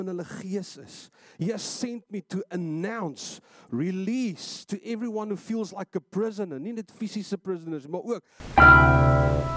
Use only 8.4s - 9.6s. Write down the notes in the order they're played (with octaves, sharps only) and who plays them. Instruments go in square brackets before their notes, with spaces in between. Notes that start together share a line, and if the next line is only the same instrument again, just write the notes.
[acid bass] D2 [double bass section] C3 [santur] E4 E5 [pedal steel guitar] G5 B5 F6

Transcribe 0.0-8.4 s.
in hulle gees is. He has sent me to announce release to everyone who feels like a prisoner, nie net fisiese prisoners, maar ook